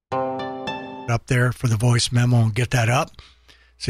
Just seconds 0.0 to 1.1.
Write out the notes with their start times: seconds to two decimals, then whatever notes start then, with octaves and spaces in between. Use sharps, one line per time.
0.12 C3
0.39 D5
0.67 A5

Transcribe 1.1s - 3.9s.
up there for the voice memo and get that up so